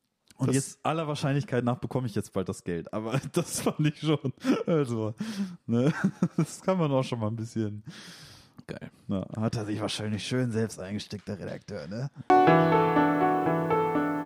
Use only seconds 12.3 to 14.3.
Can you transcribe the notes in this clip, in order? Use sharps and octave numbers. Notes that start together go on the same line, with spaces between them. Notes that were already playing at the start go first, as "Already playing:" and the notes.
Already playing: D4 F#4
E3
A4
D4
F#4
E3
A4
D4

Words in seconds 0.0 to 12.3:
und Das- jetzt aller Wahrscheinlichkeit nach bekomme ich jetzt bald das Geld. Aber das fand ich schon. Also, ne, das kann man auch schon mal ein bisschen. Geil. Na, hat er sich wahrscheinlich schön selbst eingesteckt, der Redakteur, ne?